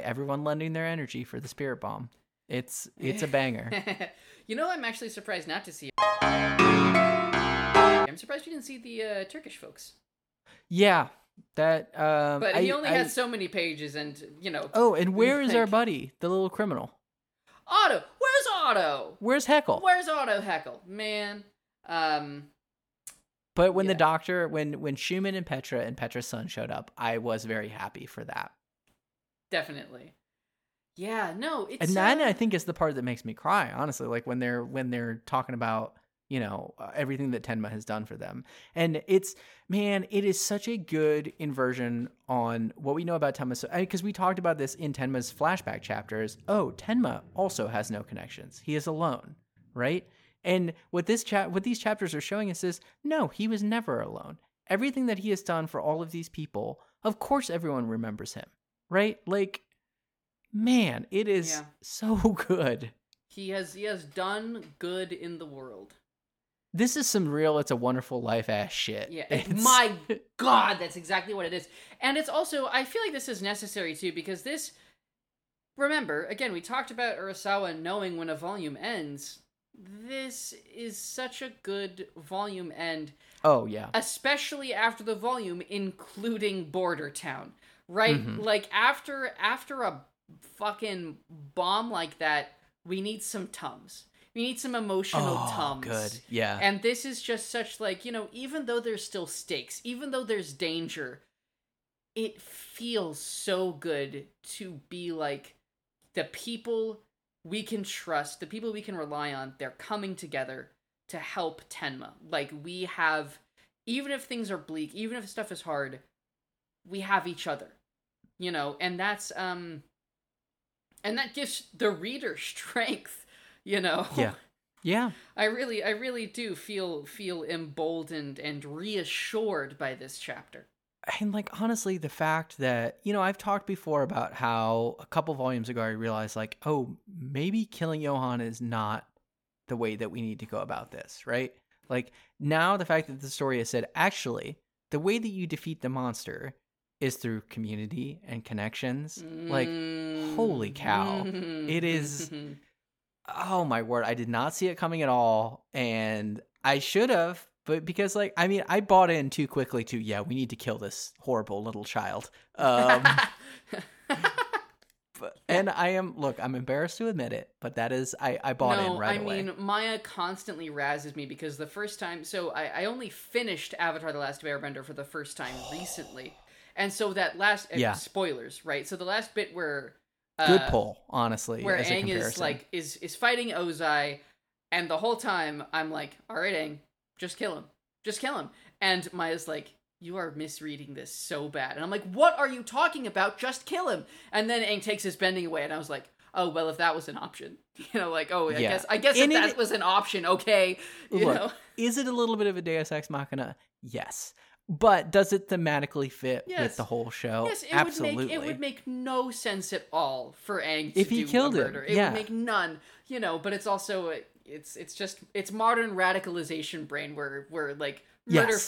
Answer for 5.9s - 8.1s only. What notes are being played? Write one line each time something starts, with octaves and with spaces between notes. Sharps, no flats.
D#5 G#5 C6
C#2
A2 C#3 F#3 D6 D#7 E7
F4 E5 E6 C#7
C2
G#2 G4 E5 G#5 A#5 E6